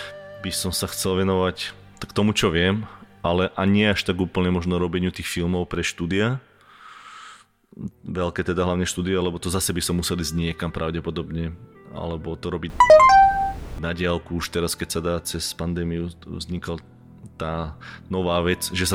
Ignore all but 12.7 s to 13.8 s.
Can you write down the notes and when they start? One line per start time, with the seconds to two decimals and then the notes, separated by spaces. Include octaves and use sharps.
12.80 B5
12.90 D#5
13.00 C6
13.09 G5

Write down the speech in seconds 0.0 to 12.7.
by som sa chcel venovať k tomu, čo viem ale a nie až tak úplne možno robeniu tých filmov pre štúdia. Veľké teda hlavne štúdia, lebo to zase by som musel ísť niekam pravdepodobne. Alebo to robiť